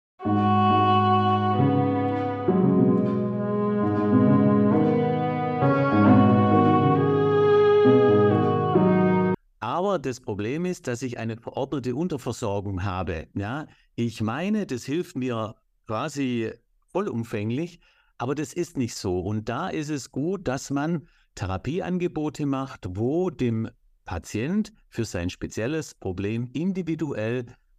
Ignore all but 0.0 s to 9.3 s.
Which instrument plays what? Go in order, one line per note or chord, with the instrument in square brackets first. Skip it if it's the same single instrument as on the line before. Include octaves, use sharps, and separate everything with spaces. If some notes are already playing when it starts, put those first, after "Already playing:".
[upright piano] G#2 [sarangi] F#4
[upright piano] G#2
[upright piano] C#3 [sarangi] B3
[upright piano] F#3 [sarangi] G#3
[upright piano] C#3
B2
[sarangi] G#3
[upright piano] G#2
G#2
B2
C#3
[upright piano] D#3 [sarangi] B3
[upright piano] C#3 [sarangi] C#4
[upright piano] G#2
[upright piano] B2 [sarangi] F#4
[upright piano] B2
D#3
D#3
C#3
[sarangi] G#4
[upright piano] B2
G#2
[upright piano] D#3 [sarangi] F#4
[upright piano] F#3 [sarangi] D#4